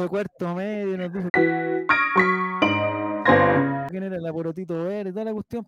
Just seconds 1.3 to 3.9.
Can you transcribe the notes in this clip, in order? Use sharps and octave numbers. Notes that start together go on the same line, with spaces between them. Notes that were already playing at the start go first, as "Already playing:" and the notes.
E3 F#4 B6
C#6 D#6 F6 G#6 A#6 D7
F#3 C#6 B6
G#2 D4 D#5 C6 D7 F#7
G1 G2 C4 C6 G#6 A#6
C#3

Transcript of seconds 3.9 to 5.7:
quién era el aporotito verde, toda la cuestión